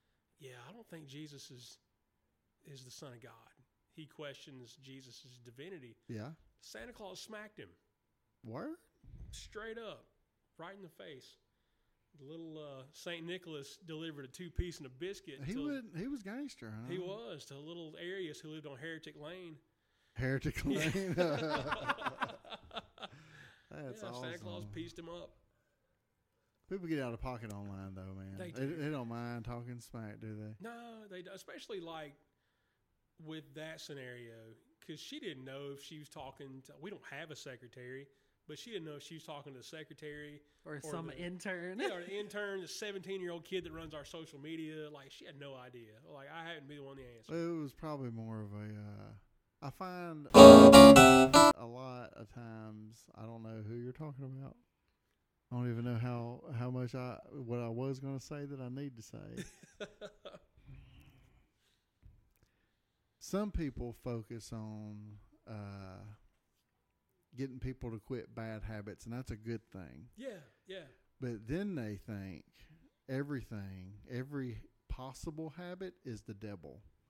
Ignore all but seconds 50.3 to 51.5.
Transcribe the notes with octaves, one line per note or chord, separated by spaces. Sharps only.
E2 A2 D#3 A#3 C#4 D#4
D2 C#4 F4 A#5 B5 D6
C3 E5 F#5
D4 E4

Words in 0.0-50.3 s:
"Yeah, I don't think Jesus is is the Son of God." He questions Jesus' divinity. Yeah. Santa Claus smacked him Word. straight up, right in the face. The little uh, St. Nicholas delivered a two piece and a biscuit. He would. He was gangster, huh? He was to little Arius who lived on Heretic Lane. Heretic Lane. That's yeah, awesome. Santa Claus pieced him up. People get out of pocket online, though, man. They They, do. they don't mind talking smack, do they? No, they do. especially like with that scenario because she didn't know if she was talking. to We don't have a secretary, but she didn't know if she was talking to the secretary Or some the- intern. yeah, or the intern, the seventeen-year-old kid that runs our social media. Like she had no idea. Like I hadn't be the one to answer. It was probably more of a. Uh, I find